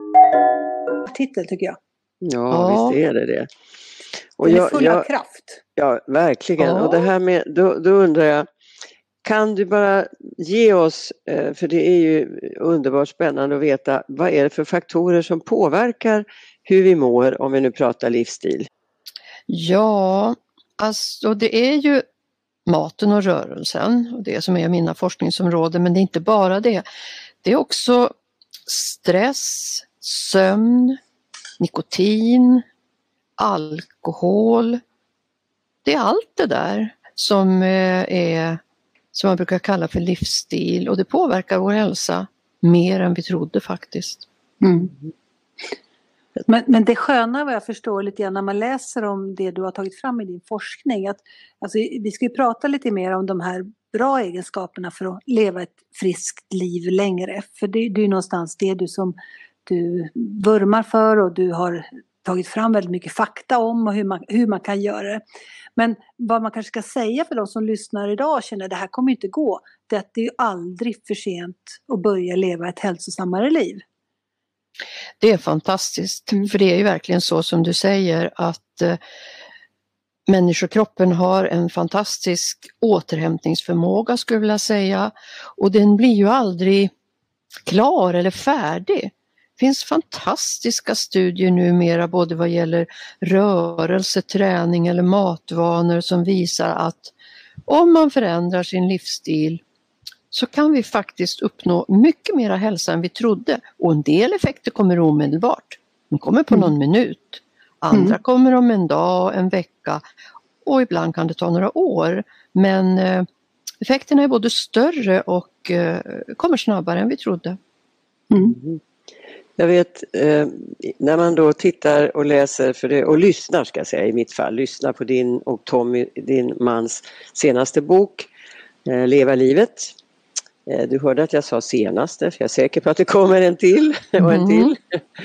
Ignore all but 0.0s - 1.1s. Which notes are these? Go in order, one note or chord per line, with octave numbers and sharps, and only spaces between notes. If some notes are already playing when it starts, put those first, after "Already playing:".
Already playing: D#4 G#4
F#5
F5
D4 F#4 B4 D#5
D4 F#4 B4